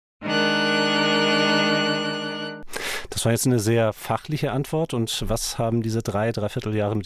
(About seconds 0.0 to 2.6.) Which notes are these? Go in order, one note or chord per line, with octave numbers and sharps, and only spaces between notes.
D#3 G#3 D4 A#4 F#6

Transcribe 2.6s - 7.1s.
Das war jetzt eine sehr fachliche Antwort und was haben diese drei, dreiviertel Jahre mit